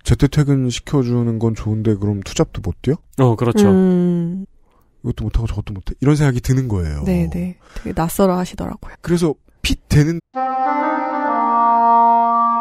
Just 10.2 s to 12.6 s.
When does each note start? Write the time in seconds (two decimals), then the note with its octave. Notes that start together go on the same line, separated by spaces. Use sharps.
10.35 C4
10.50 C4
10.65 D4
10.81 D#4
10.96 C4
11.12 D4
11.26 A#3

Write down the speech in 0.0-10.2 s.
재택퇴근 시켜주는 건 좋은데 그럼 투잡도 못 뛰어? 어, 그렇죠. 음, 이것도 못하고 저것도 못해. 이런 생각이 드는 거예요. 네, 네. 되게 낯설어 하시더라고요. 그래서 핏 되는